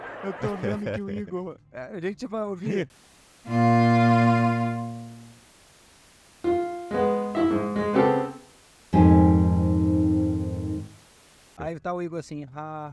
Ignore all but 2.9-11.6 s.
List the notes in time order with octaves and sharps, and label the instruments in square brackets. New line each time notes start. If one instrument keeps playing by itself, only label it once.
[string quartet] A#2 F4
[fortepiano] F4
G#3 B3
E4 E5
G#2
G#3
C#3 B3 C4 G4 A4
[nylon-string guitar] F2 G#2 D#3 C4 G4 G#5